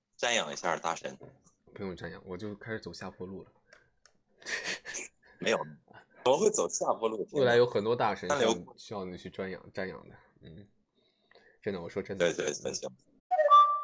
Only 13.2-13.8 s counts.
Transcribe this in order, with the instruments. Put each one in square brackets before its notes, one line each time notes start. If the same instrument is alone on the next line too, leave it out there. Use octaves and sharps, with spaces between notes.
[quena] F#5
D#5
D5
D6